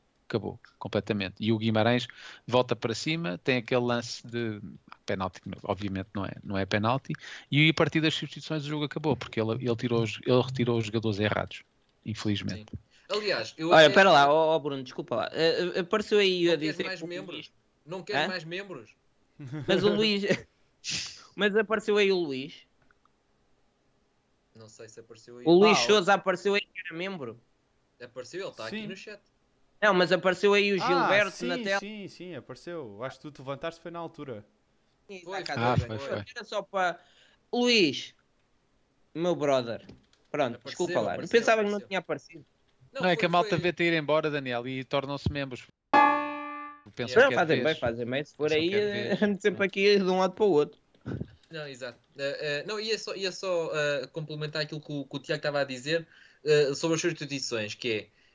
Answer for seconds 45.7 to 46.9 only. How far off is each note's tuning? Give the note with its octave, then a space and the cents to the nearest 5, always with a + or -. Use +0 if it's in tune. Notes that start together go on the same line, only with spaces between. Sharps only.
D4 +0 G#5 +30 C#6 +0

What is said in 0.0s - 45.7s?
Acabou completamente. E o Guimarães volta para cima, tem aquele lance de penalti, que obviamente não é, não é penalti, e a partir das substituições o jogo acabou, porque ele, ele, tirou, os- ele retirou os jogadores errados, infelizmente. Aliás, eu Olha, até- espera lá, ó ó, Bruno, desculpa lá. Eh, apareceu aí a Não queres dizer. mais membros? Não queres Hã? mais membros? Mas o Luís. Mas apareceu aí o Luís. Não sei se apareceu aí. O Luís Ah, Souza apareceu aí que era membro. Apareceu, ele está aqui no chat. Não, mas apareceu aí o Gilberto ah, sim, na tela. sim, sim, apareceu. Acho que tu te levantaste foi na altura. Sim, Foi, tá foi, Ah, dentro. foi, foi. Era só para. Luís, meu brother. Pronto, Apareceu, desculpa lá. apareceu, Pensava que não apareceu. tinha aparecido. Não, é foi- que a malta foi- vê te ir embora, Daniel, e tornam-se membros.